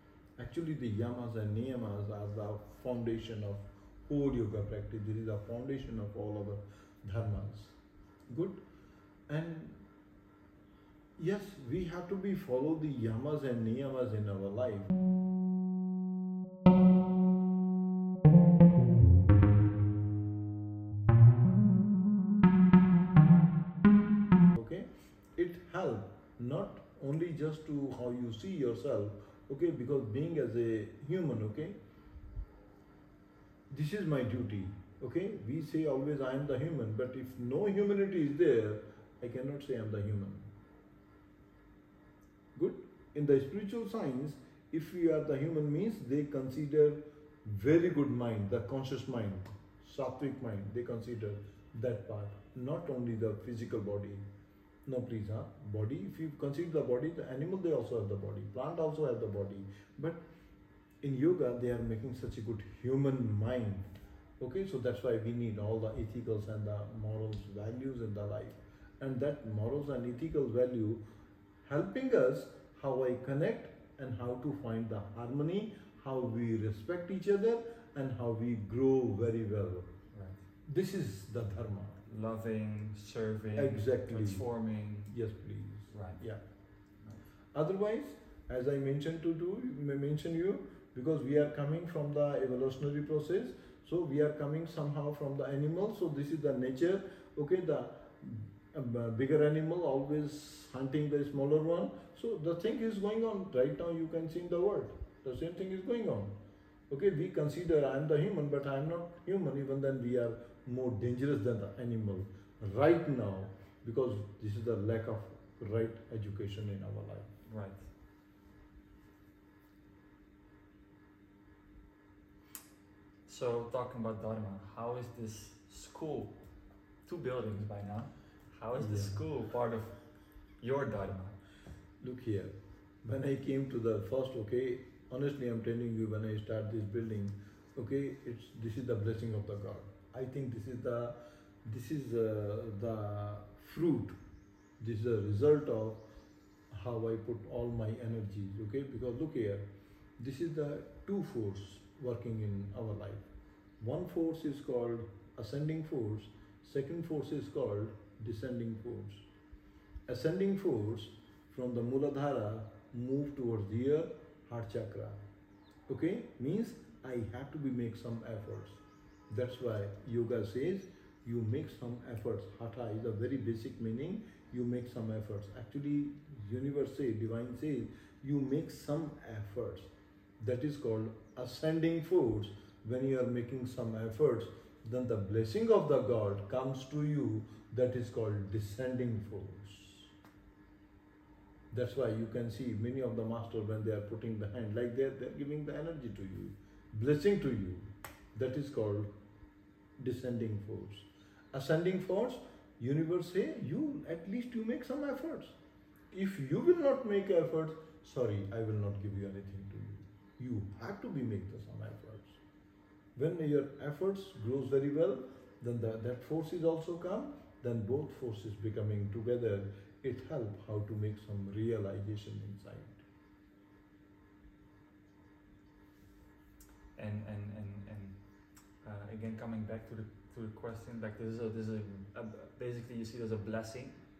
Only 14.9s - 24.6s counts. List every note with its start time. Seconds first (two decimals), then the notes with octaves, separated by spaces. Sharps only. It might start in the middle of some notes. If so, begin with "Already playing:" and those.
Already playing: F#3
16.66 F#3
18.25 D#3
18.33 F3
18.60 F3
18.78 B2
18.87 A#2
19.01 F2
19.15 F#2
19.29 G#2
19.42 G#2
21.09 A#2
21.27 B2
21.45 F#3
21.57 G#3
21.70 F#3
21.82 G#3
21.94 F#3
22.06 G#3
22.19 F#3
22.30 G#3
22.43 F#3
22.73 F#3
22.93 F3
23.02 F#3
23.16 D#3
23.28 F3
23.85 G#3
24.32 F#3
24.40 F3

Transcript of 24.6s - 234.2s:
Okay, it help not only just to how you see yourself. Okay, because being as a human, okay, this is my duty. Okay, we say always I am the human, but if no humanity is there, I cannot say I am the human. Good. In the spiritual science, if we are the human means they consider very good mind, the conscious mind, sattvic mind, they consider that part, not only the physical body. No, please, huh? Body, if you consider the body, the animal they also have the body, plant also have the body. But in yoga they are making such a good human mind okay so that's why we need all the ethicals and the morals values in the life and that morals and ethical value helping us how i connect and how to find the harmony how we respect each other, and how we grow very well. Right. This is the dharma. Loving, serving, Exactly. transforming. Yes, please. Right. Yeah. Right. Otherwise, as I mentioned to do, mention you, because we are coming from the evolutionary process, so we are coming somehow from the animal. So this is the nature. Okay, the bigger animal always hunting the smaller one. So the thing is going on right now. You can see in the world, the same thing is going on. Okay, we consider I am the human, but I am not human. Even then, we are more dangerous than the animal right now because this is the lack of right education in our life. Right. So talking about Dharma, how is this school? Two buildings by now. How is the school part of your Dharma? Look here, when I came to the first, okay, honestly, I'm telling you, when I start this building, okay, it's this is the blessing of the God. I think this is the this is uh, the fruit. This is a result of how I put all my energies. Okay, because look here, this is the two force working in our life. One force is called ascending force. Second force is called descending force ascending force from the Muladhara move towards the heart chakra. Okay, means I have to be make some efforts. That's why yoga says you make some efforts. Hatha is a very basic meaning. You make some efforts. Actually, universe says, divine says, you make some efforts. That is called ascending force. When you are making some efforts, then the blessing of the God comes to you. That is called descending force. That's why you can see many of the masters when they are putting the hand like they're giving the energy to you, blessing to you. That is called descending force. Ascending force, universe say you at least you make some efforts. If you will not make efforts, sorry, I will not give you anything to you. You have to be make the some efforts. When your efforts grows very well, then the, that force is also come. Then both forces becoming together, it help how to make some realization inside. And and and and uh, again coming back to the to the question, like this is a this is a, a basically you see there's a blessing